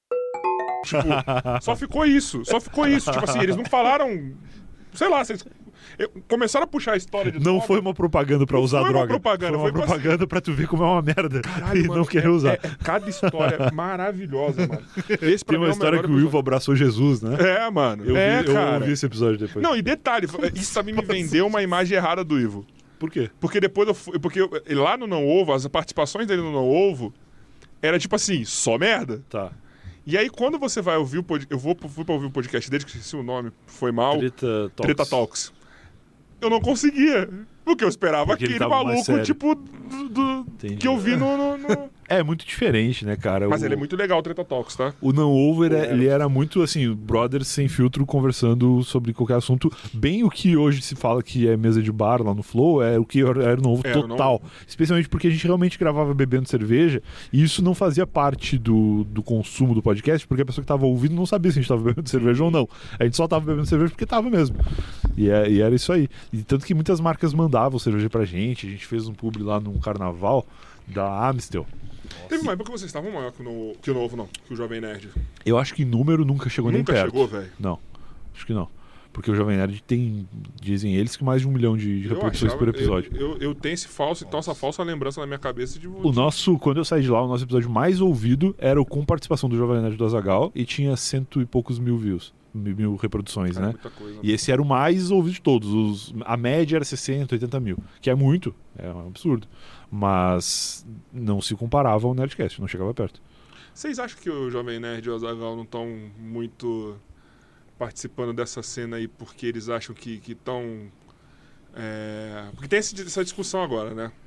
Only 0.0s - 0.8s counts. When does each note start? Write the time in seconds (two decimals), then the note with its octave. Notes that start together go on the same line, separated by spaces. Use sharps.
0.11 B4
0.34 G#5
0.44 F#4 A5
0.59 E5
0.68 F#5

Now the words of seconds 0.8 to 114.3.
Tipo, só ficou isso, só ficou isso. Tipo assim, eles não falaram Sei lá, vocês eu- começaram a puxar a história de Não Nova. foi uma propaganda pra Não usar foi uma droga. propaganda, foi uma foi propaganda pra tu ver como é uma merda Caralho, e mano, não querer é- usar. é- é cada história maravilhosa, mano. Esse Tem uma é história que o Ivo abraçou Jesus, né? É, mano. Eu, é, vi, eu cara. ouvi esse episódio depois. Não, e detalhe, isso também me vendeu uma imagem errada do Ivo. Por quê? Porque depois eu fui. Porque eu- lá no Não Ovo, as participações dele no Não Ovo era tipo assim, só merda. Tá. E aí, quando você vai ouvir o podcast. Eu vou, fui pra ouvir o podcast dele, que esqueci o nome, foi mal. Treta Talks. Treta Talks. Eu não conseguia. Porque eu esperava Porque ele aquele maluco, tipo, do, do- que eu vi no. no- no- É muito diferente, né, cara? Mas O- ele é muito legal, o Treta Talks, tá? O Não Over, é- É. ele era muito assim, brothers sem filtro conversando sobre qualquer assunto. Bem o que hoje se fala que é mesa de bar lá no Flow, é o que era o novo o total. Especialmente porque a gente realmente gravava bebendo cerveja e isso não fazia parte do, do consumo do podcast, porque a pessoa que tava ouvindo não sabia se a gente tava bebendo cerveja ou não. A gente só tava bebendo cerveja porque tava mesmo. E, é- e era isso aí. E tanto que muitas marcas mandavam cerveja pra gente. A gente fez um pub lá num carnaval da Amstel. Teve uma época que vocês estavam maior que no, que o Novo, não. Que o Jovem Nerd. Eu acho que em número nunca chegou nem Nunca perto. chegou, velho. Não, acho que não. Porque o Jovem Nerd tem, dizem eles, que mais de um milhão de, reproduções achava- por episódio. Eu, eu, eu tenho esse falso, então essa falsa lembrança na minha cabeça de. O nosso, quando eu saí de lá, o nosso episódio mais ouvido era o com participação do Jovem Nerd do Azagal e tinha cento e poucos mil views, mil, reproduções, né? coisa. E esse era o mais ouvido de todos. Os, a média era 60, 80 mil, que é muito, é um absurdo. Mas não se comparava ao Nerdcast, não chegava perto. Vocês acham que o Jovem Nerd e o Azagal não estão muito participando dessa cena aí porque eles acham que estão. Porque tem essa discussão agora, né?